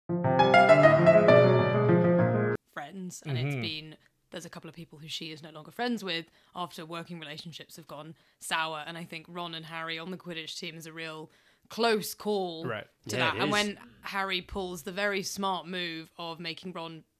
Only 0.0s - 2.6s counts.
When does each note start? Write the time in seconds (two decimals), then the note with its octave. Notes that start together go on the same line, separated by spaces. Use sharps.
0.09 F3
0.24 C3
0.39 G3 G#5
0.54 G3 F5
0.68 D3 E5
0.83 A2 D#5
0.99 F3
1.06 E5
1.14 G#3
1.28 B2 D5
1.44 F#3
1.59 B2
1.74 G#3
1.89 F3
2.04 F3
2.19 A#2
2.34 G#3